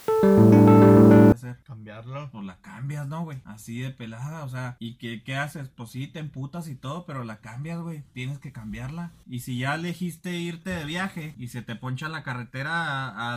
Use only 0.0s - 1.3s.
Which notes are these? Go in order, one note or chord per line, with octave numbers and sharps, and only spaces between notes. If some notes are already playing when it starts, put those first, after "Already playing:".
A4
G3
A2
D4
A4
G3
A2
D4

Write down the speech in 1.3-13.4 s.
hacer? Cambiarlo. Pues la cambias, ¿no, güey? Así de pelada, o sea, ¿y qué, qué haces? Pues sí, te emputas y todo, pero la cambias, güey. Tienes que cambiarla. Y si ya elegiste irte de viaje y se te poncha la carretera a, a